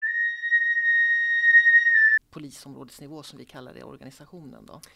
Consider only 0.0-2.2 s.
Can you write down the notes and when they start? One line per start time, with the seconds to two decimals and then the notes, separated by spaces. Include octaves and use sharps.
0.02 A6
0.07 A#6
0.82 A#6
1.94 A6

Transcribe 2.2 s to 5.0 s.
polisområdesnivå som vi kallar det i organisationen. Då.